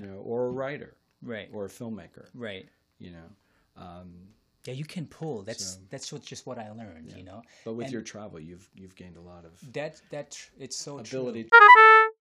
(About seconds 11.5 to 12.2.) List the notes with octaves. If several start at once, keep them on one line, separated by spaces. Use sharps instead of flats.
A#4
G#4
B5
A4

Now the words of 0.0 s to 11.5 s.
you know, or a writer, Right. or a filmmaker, Right. you know. Um, yeah, you can pull. That's So- that's what, just what I learned, you know. But with And your travel, you've you've gained a lot of that that it's so ability true.